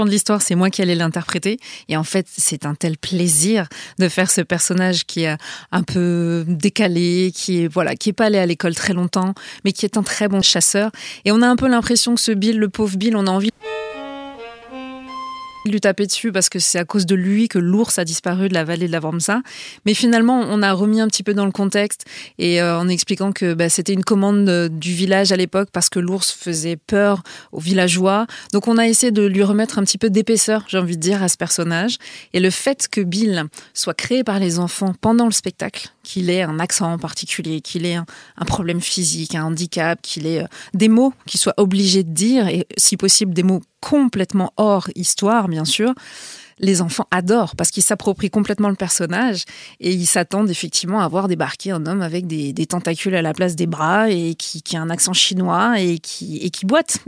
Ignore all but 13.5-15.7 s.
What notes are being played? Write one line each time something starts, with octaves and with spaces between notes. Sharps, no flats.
A4 D#5
C#4
A#3
C4
C6